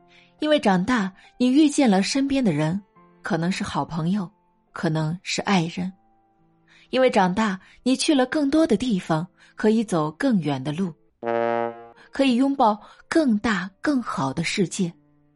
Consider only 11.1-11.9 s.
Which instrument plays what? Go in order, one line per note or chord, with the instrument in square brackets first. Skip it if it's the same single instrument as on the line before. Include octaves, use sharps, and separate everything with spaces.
[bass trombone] A#2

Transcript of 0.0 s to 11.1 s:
因为长大，你遇见了身边的人，可能是好朋友，可能是爱人；因为长大，你去了更多的地方，可以走更远的路，